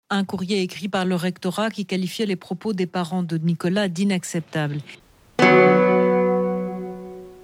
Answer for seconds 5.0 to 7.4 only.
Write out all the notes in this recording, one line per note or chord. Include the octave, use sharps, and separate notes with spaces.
F#3 B3